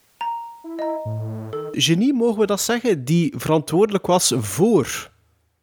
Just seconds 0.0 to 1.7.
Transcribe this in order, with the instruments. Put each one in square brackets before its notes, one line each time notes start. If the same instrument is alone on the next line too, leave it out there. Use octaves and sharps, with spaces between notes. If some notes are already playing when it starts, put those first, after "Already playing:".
[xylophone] A#5
[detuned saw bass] E4
[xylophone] D#5 A#5
[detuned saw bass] A2
[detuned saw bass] D#3 [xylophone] A4